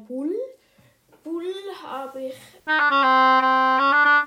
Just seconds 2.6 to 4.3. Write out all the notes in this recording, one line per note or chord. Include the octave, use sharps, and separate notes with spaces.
D#4
D4
C#4
C4
C4
C#4
D4
D4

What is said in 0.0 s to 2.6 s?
Bull. Bull habe ich